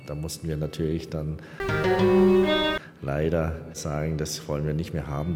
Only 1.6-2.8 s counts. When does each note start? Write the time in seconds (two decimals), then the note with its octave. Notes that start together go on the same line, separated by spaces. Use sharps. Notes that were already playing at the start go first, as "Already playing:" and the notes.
Already playing: G4
1.69 D#3
1.84 F#3
1.99 G3 F#4
2.45 D#4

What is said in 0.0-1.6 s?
Da mussten wir natürlich dann